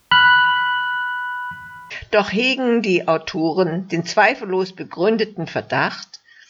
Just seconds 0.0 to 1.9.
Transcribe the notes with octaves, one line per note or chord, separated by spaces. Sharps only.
B5 F6 F#6